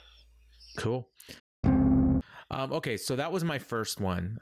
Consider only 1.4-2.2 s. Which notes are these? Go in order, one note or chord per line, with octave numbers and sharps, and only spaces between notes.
F1 C#2 C4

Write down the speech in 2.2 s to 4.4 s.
Um, okay, so that was my first one.